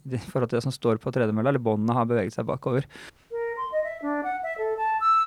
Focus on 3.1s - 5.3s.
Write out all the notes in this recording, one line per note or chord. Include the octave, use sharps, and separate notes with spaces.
A#4
C6
D#5
E5
D4
F#5
E5
A4
A5
E6